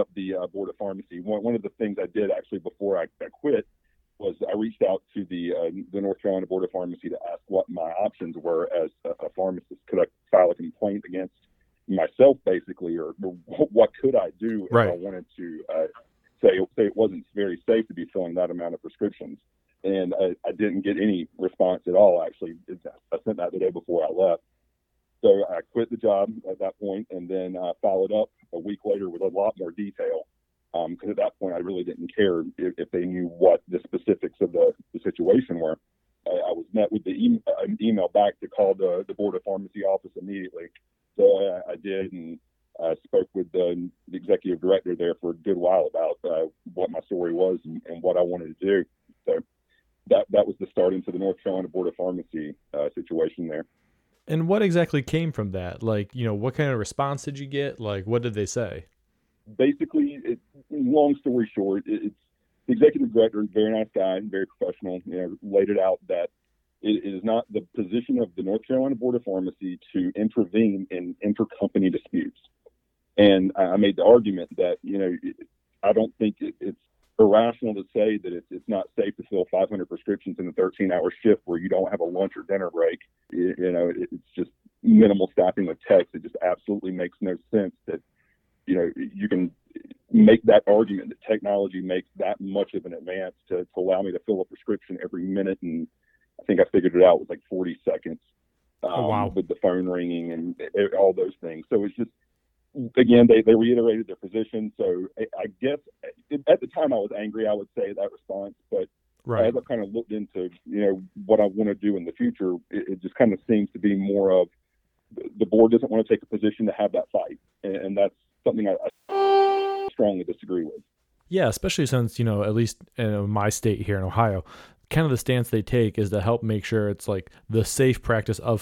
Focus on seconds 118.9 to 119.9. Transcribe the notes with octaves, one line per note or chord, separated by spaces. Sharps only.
G4